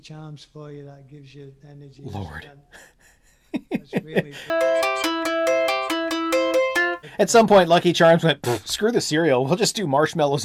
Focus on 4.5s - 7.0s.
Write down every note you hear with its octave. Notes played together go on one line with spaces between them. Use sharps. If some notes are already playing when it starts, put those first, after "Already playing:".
Already playing: E4
C5
G4
E4
E4
C5
G4
E4
E4
C5
C5
F4